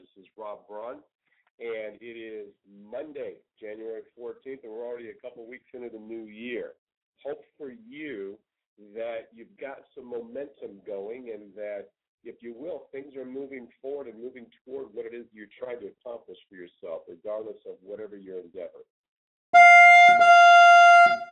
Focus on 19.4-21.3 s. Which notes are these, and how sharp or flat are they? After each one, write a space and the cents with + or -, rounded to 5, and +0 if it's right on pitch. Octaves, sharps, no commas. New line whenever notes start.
F5 +5
F5 -10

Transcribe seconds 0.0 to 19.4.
This is Robb Braun, and it is Monday, January 14th, and we're already a couple weeks into the new year. Hope for you that you've got some momentum going and that, if you will, things are moving forward and moving toward what it is you're trying to accomplish for yourself, regardless of whatever your endeavor.